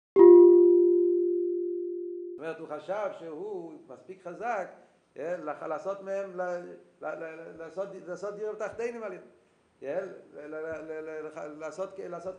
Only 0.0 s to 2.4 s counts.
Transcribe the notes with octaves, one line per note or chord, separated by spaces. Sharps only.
F4 G4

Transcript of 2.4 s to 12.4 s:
אומרת, הוא חשב שהוא מספיק חזק לעשות מהם, לעשות, לעשות דירה בתחתינים על לעשות, לעשות